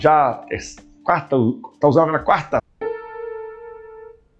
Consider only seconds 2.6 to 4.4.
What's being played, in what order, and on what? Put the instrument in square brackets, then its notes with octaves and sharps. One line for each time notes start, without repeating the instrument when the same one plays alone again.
[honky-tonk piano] A4 A#4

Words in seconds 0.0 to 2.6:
já, quarta, tá usando pela quarta